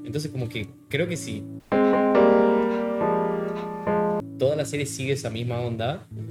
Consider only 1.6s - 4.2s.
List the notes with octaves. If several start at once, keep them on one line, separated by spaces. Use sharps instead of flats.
G#3 C4
G#3 C4
G3 A#3
F3 G#3
F3 G#3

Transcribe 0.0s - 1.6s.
Entonces como que creo que si